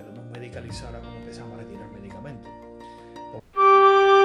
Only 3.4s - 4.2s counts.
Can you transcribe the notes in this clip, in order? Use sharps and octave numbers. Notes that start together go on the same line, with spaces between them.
G4 D6
D6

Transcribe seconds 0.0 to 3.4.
que lo hemos medicalizado, ahora cómo empezamos a retirar medicamentos. Por